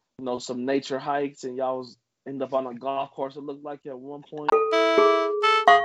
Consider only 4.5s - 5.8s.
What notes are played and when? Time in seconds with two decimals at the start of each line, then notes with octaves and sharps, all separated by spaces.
4.52 A4
4.73 E4
4.98 G#4
5.43 A4
5.68 G#4 F5 C#6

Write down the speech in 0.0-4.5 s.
you know, some nature hikes and y'all was end up on a golf course. It looked like at one point.